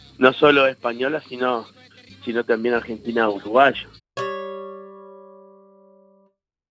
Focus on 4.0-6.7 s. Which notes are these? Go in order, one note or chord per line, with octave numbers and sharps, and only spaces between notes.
G3 C#5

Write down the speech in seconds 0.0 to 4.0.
no solo española, sino sino también argentina uruguayo.